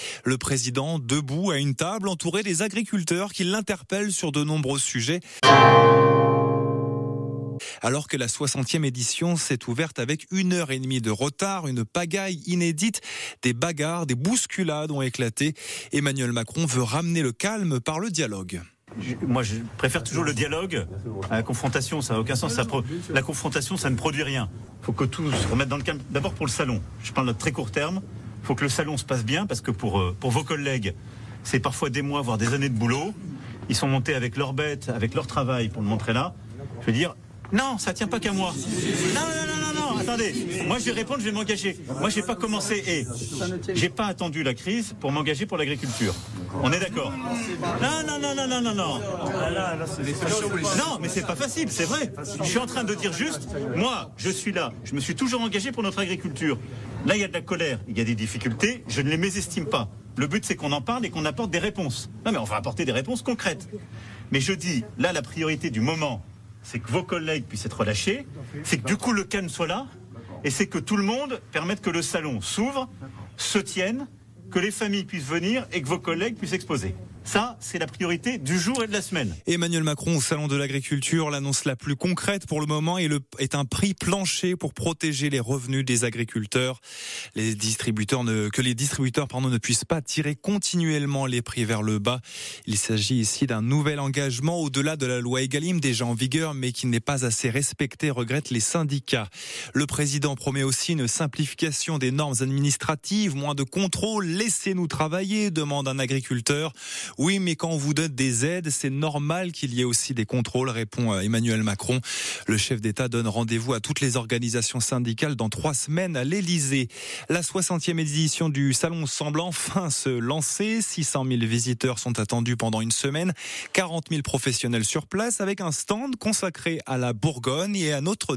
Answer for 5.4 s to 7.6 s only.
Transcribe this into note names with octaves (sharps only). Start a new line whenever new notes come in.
A#2 C#3 G#3 C4 G4 G5